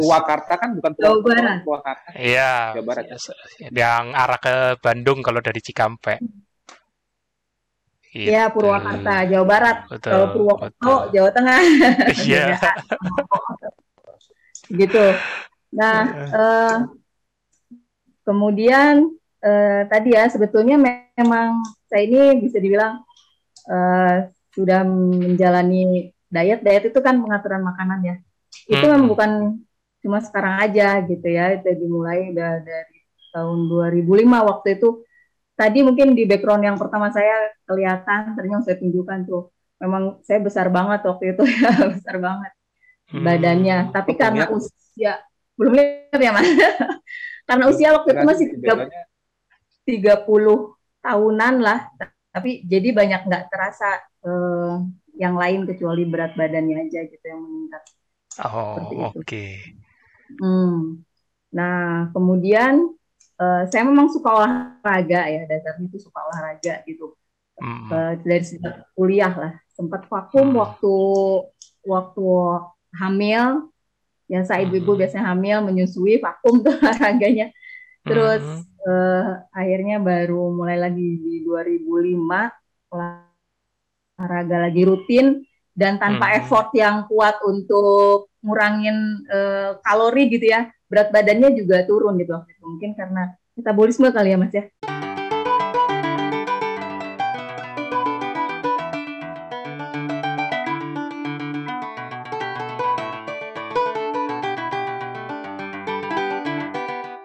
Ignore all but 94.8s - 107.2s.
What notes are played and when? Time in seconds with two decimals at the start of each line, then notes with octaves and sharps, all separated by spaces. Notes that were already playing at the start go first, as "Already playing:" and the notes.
94.83 A4
94.88 D3 G4
95.02 G2 G4
95.16 G3 G4
95.31 G2 A4
95.45 G2 B4
95.59 G3 E5
95.74 G2 B4
95.89 D3 G4
96.03 D3 E4
96.18 G3 G4
96.32 G3 A4
96.47 G3 B4
96.61 G3 A4
96.76 G2 E5
96.90 G3
97.00 G2 E5
97.19 B2 G5
97.34 B3 E5
97.49 B2
97.58 E5
97.63 B3
97.77 D4 D5
97.91 B2 B4
98.05 D4 A4
98.21 B3 G4
98.35 D4 E4
98.49 E2 G4
98.63 D4 B4
98.78 E2 E5
98.93 D4 E5
99.07 D4
99.21 E2
99.36 E2
99.51 B3
99.65 D3
99.79 D4
99.94 D3
100.09 D3 E5
100.23 D3 G5
100.37 D4 G5
100.52 B3 E5
100.66 D3 E4
100.80 D3
100.96 D4
101.11 D4
101.25 D3
101.40 D3
101.54 D3
101.68 B3
101.82 A3
101.97 B2
102.11 B2
102.25 B2
102.32 A4
102.40 B2 G4
102.55 B2 A4
102.69 A3
102.79 B2 B4
102.98 A2 E5
103.13 A2
103.27 A3 D5
103.41 A3
103.55 A2 D5
103.70 A3
103.75 B4
103.86 A3
103.95 D4 A4
104.13 D4 B4
104.29 B2 A4
104.42 B2 G4
104.57 B2 E4
104.71 B2 G4
104.87 B2
105.01 B2
105.15 A3
105.29 D4
105.44 G2
105.59 G3
105.73 G2
105.87 G3 A4
106.03 G3
106.10 E4
106.17 B3 G4
106.30 D4
106.45 D3 E4
106.60 G2
106.74 B3 G4
106.88 B3
107.04 B3